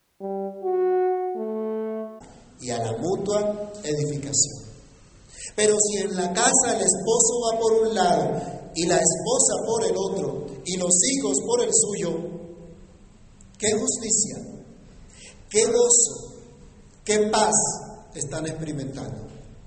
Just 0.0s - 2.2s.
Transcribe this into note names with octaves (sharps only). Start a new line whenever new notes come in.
G3
F#4
A3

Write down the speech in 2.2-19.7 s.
y a la mutua edificación. Pero si en la casa el esposo va por un lado y la esposa por el otro y los hijos por el suyo, ¿qué justicia? Qué gozo, qué paz están experimentando.